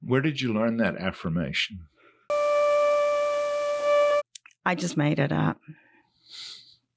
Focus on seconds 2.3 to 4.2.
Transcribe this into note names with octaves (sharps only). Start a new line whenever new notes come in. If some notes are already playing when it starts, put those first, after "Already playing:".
Already playing: D5
D5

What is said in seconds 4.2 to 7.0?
I just made it up.